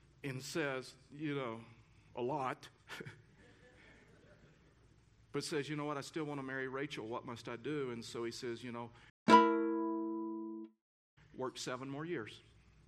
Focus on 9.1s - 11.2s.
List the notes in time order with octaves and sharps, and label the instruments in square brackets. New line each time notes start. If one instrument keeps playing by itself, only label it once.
[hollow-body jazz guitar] A3 E4 A#4 B5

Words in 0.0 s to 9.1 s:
and says, you know, a lot. but says, you know what, I still want to marry Rachel. What must I do? And so he says, you know,